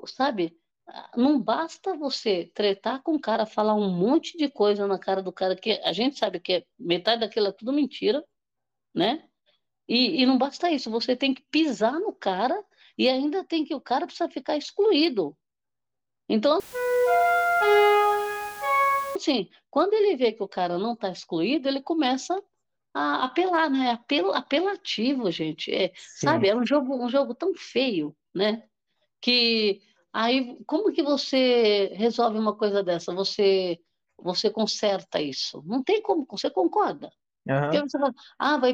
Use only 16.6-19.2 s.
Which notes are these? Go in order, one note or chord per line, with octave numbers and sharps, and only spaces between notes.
B4
F5
G#4
G#5
C#5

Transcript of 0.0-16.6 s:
sabe? Não basta você tretar com o cara, falar um monte de coisa na cara do cara, que a gente sabe que é, metade daquilo é tudo mentira, né? E, e não basta isso, você tem que pisar no cara e ainda tem que o cara precisa ficar excluído. Então,